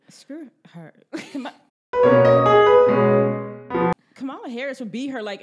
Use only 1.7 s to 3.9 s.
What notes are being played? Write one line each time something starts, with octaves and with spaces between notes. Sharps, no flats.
B4
B2 A#3 C#4 C#5
D#5
G#4
B4
B2 G#3 C#4
F3 B3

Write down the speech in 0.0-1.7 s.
Screw her. Kam-